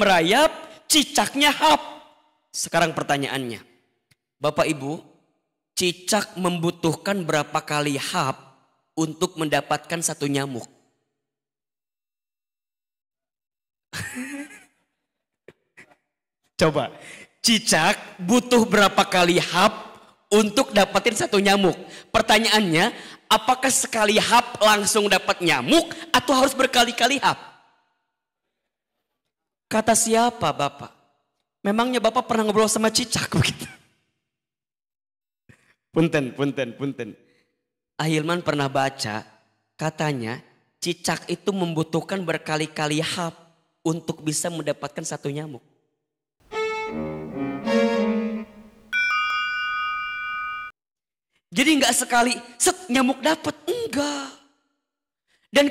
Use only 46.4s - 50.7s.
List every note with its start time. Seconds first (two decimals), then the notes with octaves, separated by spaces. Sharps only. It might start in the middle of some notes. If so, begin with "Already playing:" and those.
46.52 A4
46.92 D#2
47.32 C2 C#3
47.65 A3 A#3 A#4 C#5
47.94 G#3 A3
48.93 F#6 D7
49.11 D#6
49.30 D#6